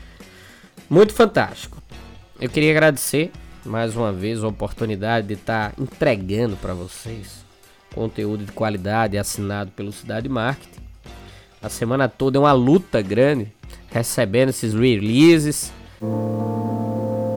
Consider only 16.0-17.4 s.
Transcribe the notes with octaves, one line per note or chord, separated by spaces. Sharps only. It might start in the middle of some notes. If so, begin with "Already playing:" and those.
Already playing: A2 F3 A#3
D4
A#3
C3
F3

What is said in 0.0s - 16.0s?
Muito fantástico. Eu queria agradecer mais uma vez a oportunidade de estar entregando para vocês conteúdo de qualidade assinado pelo Cidade Marketing. A semana toda é uma luta grande recebendo esses releases